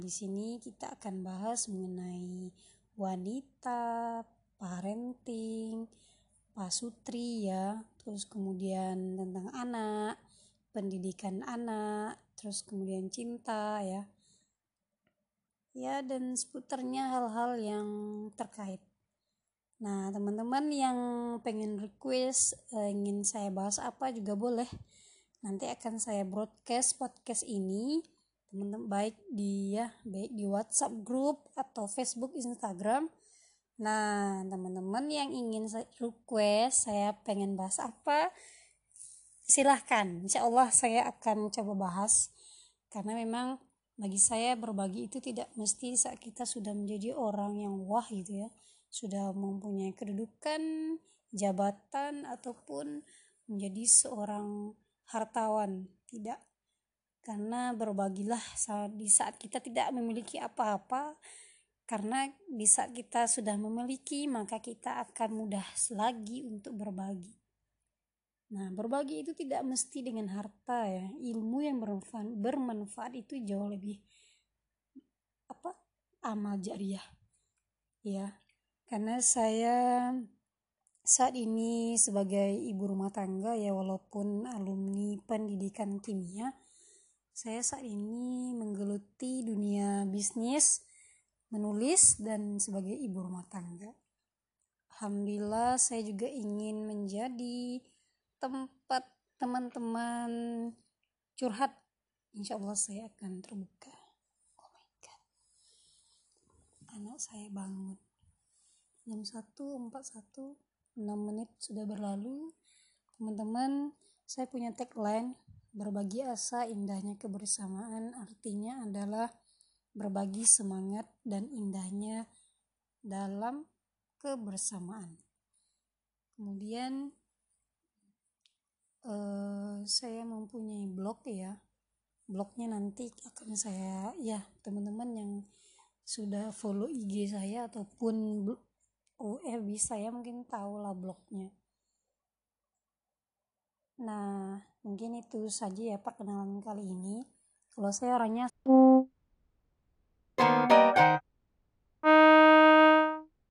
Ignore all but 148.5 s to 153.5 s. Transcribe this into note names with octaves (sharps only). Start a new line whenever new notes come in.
C4
D#3 A#3 B3 C5
G3 A#3 B4 D#5 G5
D#3 C5 F#5 G5
D#4